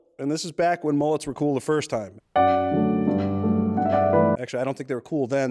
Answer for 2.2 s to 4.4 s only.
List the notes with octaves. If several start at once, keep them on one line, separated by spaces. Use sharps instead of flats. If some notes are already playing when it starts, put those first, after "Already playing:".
F#2 D5 F#5
D3 F#3 A3
G2
F#3 A3
G2 F#5
E5
D5 F#5
E3 A3 B4 D5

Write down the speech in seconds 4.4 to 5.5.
Actually, I don't think they were cool then.